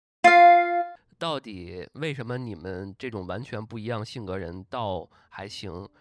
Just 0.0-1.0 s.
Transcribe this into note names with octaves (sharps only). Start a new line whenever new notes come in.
F4 F5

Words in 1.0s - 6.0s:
到底为什么你们这种完全不一样性格人倒还行？